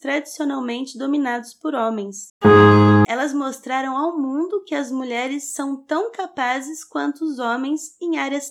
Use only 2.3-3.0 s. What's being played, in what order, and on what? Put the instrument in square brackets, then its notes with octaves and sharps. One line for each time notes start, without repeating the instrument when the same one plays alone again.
[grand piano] G#2 [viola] G#4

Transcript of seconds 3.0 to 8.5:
Elas mostraram ao mundo que as mulheres são tão capazes quanto os homens em áreas